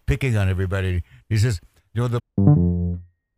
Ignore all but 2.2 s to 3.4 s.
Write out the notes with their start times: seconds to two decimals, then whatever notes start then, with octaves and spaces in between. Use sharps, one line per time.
2.38 G2
2.47 D3
2.56 F2